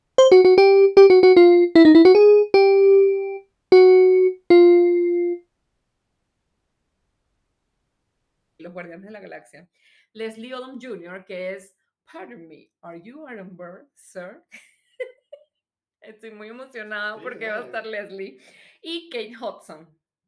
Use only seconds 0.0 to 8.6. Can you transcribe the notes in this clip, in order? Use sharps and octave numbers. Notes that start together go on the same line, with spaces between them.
C5
F#4
F#4
G4
G4
F#4
F#4
F4
E4
D#4
E4
F#4
G#4
G4
F#4
F4